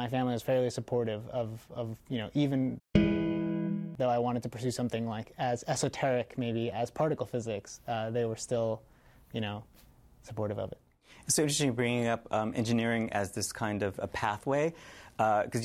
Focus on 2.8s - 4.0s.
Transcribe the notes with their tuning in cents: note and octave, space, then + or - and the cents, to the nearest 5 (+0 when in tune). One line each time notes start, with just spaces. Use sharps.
E3 +0 G#3 -30